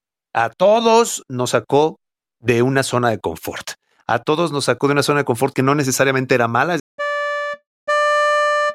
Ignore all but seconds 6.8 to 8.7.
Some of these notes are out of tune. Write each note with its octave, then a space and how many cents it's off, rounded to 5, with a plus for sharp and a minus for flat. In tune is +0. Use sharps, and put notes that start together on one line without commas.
D5 -15
D5 +15